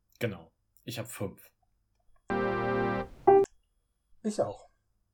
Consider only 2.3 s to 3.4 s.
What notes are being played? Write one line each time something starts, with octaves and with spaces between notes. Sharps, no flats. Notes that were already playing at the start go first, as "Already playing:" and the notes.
Already playing: A#2 G3 C4 G4
G4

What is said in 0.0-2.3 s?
Genau. Ich habe fünf.